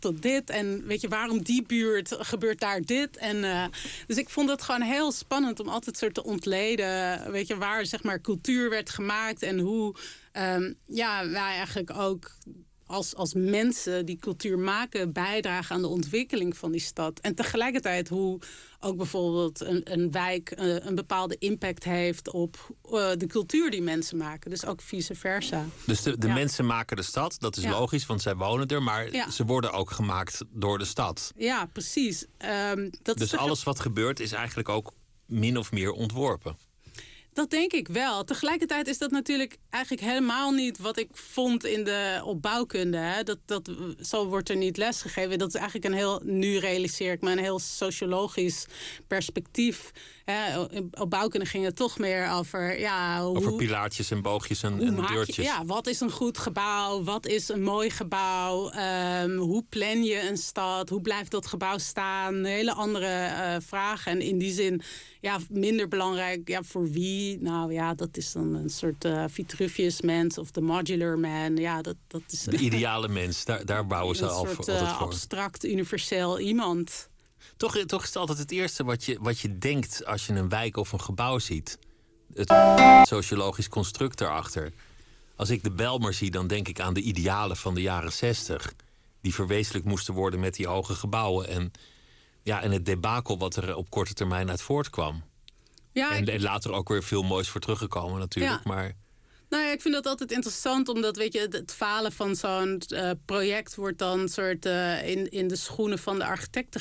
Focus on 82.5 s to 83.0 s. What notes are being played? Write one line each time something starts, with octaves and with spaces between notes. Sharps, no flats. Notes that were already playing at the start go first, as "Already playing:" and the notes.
Already playing: G3 E4
C4